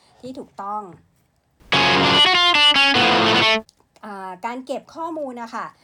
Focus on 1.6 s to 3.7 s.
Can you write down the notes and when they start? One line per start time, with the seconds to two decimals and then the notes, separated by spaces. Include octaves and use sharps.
1.73 F#2 C#3 F3 C#4
2.04 D4
2.26 F#4
2.35 F4
2.55 D4
2.76 C#4
2.95 A2 B3
3.00 F3
3.26 A3
3.34 B3
3.42 A3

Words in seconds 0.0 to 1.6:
ที่ถูกต้อง